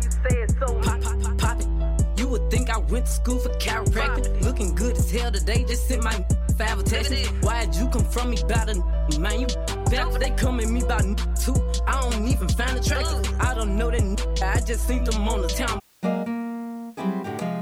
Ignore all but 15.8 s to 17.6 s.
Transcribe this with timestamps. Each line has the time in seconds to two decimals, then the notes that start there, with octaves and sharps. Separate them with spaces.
16.03 F#3 G#3 A#3 D5 D#5 F5
16.26 A#3
16.97 F#3 G3 C4 E4 G4 G#4
17.24 A2 D3 F#4 G4
17.40 C3 F3 G#3 F5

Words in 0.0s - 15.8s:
you say it so pop, pop, pop, pop it. You would think I went to school for chiropractic. Looking good as hell today, just sent my five text. Why'd you come from me about a man? You back, they come at me about it too. I don't even find attractive. I don't know that I just seen them on the town